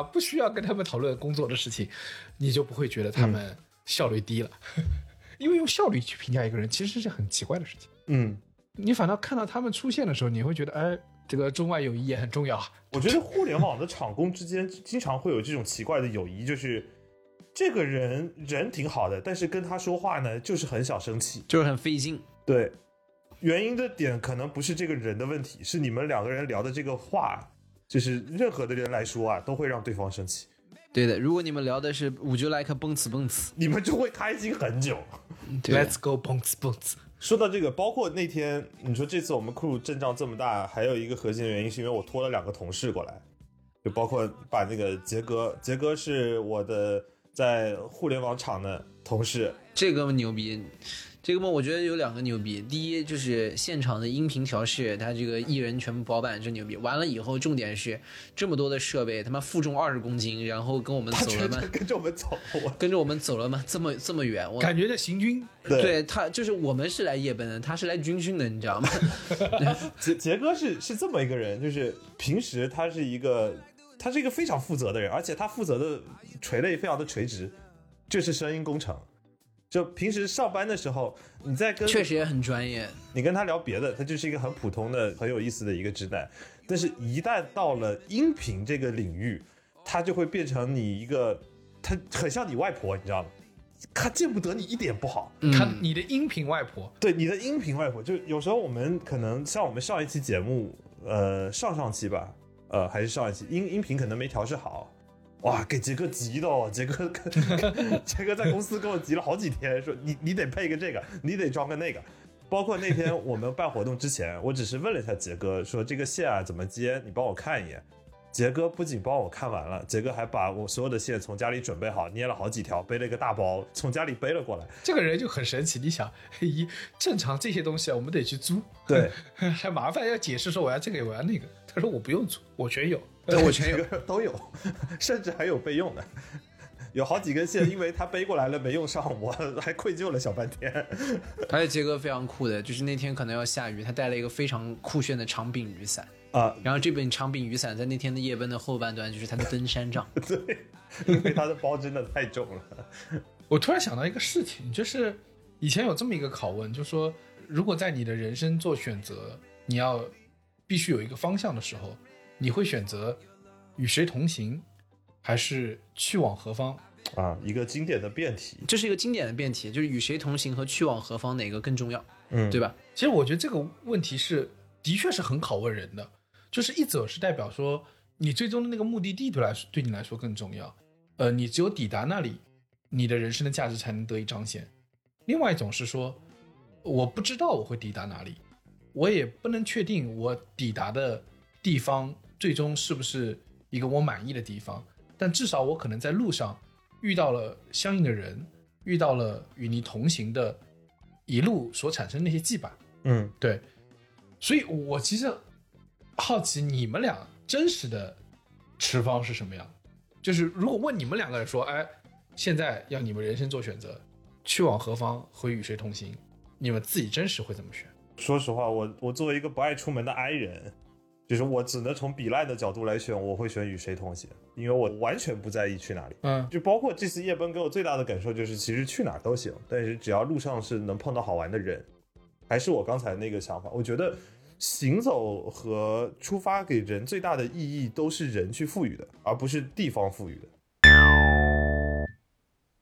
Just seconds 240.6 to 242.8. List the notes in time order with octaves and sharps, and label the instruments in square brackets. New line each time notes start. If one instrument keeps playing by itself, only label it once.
[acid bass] D2 [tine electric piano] A6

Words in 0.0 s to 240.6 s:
不需要跟他们讨论工作的事情，你就不会觉得他们效率低了。因为用效率去评价一个人，其实是很奇怪的事情。嗯，你反倒看到他们出现的时候，你会觉得，哎，这个中外友谊也很重要啊。我觉得互联网的厂工之间经常会有这种奇怪的友谊，就是这个人人挺好的，但是跟他说话呢，就是很想生气。就是很费劲。对，原因的点可能不是这个人的问题，是你们两个人聊的这个话，就是任何的人来说啊，都会让对方生气，对的，如果你们聊的是 Would you like a 蹦次蹦次，你们就会开心很久。Let's go bounce bounce。说到这个，包括那天你说这次我们 crew 阵仗这么大，还有一个核心的原因是因为我拖了两个同事过来，就包括把那个杰哥，杰哥是我的在互联网厂的同事，这哥们牛逼。这个梦，我觉得有两个牛逼。第一就是现场的音频调试，他这个艺人全部包办，真牛逼。完了以后，重点是这么多的设备，他妈负重二十公斤，然后跟我们走了吗？跟着我们走，我跟着我们走了吗？这么这么远，我感觉在行军，对对他就是我们是来夜奔的，他是来军训的，你知道吗？杰杰哥是是这么一个人，就是平时他是一个他是一个非常负责的人，而且他负责的垂类非常的垂直，就是声音工程。就平时上班的时候，你在跟确实也很专业。你跟他聊别的，他就是一个很普通的、很有意思的一个直男。但是，一旦到了音频这个领域，他就会变成你一个，他很像你外婆，你知道吗？他见不得你一点不好。他你的音频外婆，对你的音频外婆，就有时候我们可能像我们上一期节目，呃，上上期吧，呃，还是上一期音音频可能没调试好，哇，给杰哥急的哦，杰哥杰哥在公司跟我急了好几天，说你你得配个这个，你得装个那个。包括那天我们办活动之前，我只是问了一下杰哥，说这个线啊怎么接，你帮我看一眼。杰哥不仅帮我看完了，杰哥还把我所有的线从家里准备好，捏了好几条，背了一个大包，从家里背了过来。这个人就很神奇。你想，一正常这些东西啊，我们得去租， 对，还麻烦要解释说我要这个我要那个。他说我不用租，我全有。对 我全有都有，甚至还有备用的。有好几根线，因为他背过来了没用上，我还愧疚了小半天。而且杰哥非常酷的，就是那天可能要下雨，他带了一个非常酷炫的长柄雨伞。啊，然后这本长柄雨伞在那天的夜奔的后半段就是他的登山杖。对，因为他的包真的太重了。我突然想到一个事情，就是以前有这么一个拷问，就说如果在你的人生做选择，你要必须有一个方向的时候，你会选择与谁同行，还是去往何方？啊，一个经典的辩题。这是一个经典的辩题，就是与谁同行和去往何方哪个更重要，嗯，对吧？其实我觉得这个问题是的确是很拷问人的，就是一则是代表说你最终的那个目的地对来说对你来说更重要，呃，你只有抵达那里，你的人生的价值才能得以彰显。另外一种是说，我不知道我会抵达哪里，我也不能确定我抵达的地方最终是不是一个我满意的地方，但至少我可能在路上遇到了相应的人，遇到了与你同行的一路所产生的那些羁绊。嗯，对，所以我其实好奇你们俩真实的持方是什么样。就是如果问你们两个人说，哎，现在要你们人生做选择，去往何方和与谁同行，你们自己真实会怎么选？说实话，我我作为一个不爱出门的 i 人，就是我只能从比烂的角度来选，我会选与谁同行，因为我完全不在意去哪里。嗯就包括这次夜奔给我最大的感受就是，其实去哪儿都行，但是只要路上是能碰到好玩的人，还是我刚才那个想法。我觉得行走和出发给人最大的意义都是人去赋予的，而不是地方赋予的。